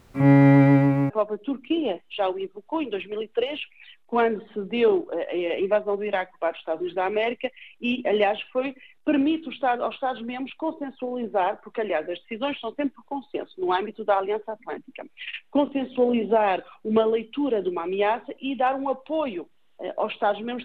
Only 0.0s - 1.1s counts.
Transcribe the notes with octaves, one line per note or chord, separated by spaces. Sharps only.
C#3